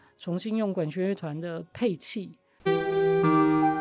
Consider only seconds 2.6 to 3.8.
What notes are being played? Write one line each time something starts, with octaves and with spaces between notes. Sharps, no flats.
E3 G4
G4
D#3 D6
G5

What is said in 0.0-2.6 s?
重新用管弦乐团的配器，